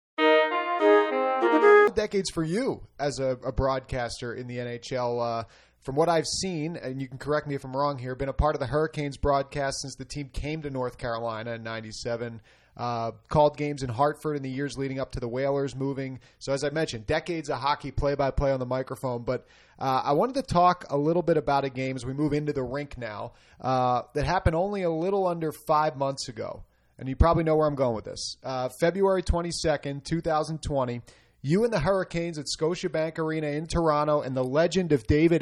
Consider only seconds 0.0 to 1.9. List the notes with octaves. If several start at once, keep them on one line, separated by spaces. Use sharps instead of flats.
D#4 A#4
F4
D#4 G#4
C4
A#3 F4
D#4
G#4